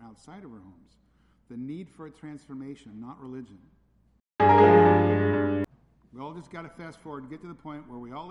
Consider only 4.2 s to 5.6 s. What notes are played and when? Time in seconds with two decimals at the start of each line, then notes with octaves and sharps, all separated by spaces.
4.40 G2 G#4
4.49 A#4
4.58 G#3 G#4
4.63 F3
4.86 G2
5.10 G#3
5.33 G2